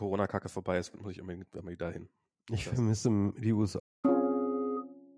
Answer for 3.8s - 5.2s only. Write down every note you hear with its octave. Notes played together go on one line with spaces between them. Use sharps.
C4 C#4 F4 G#4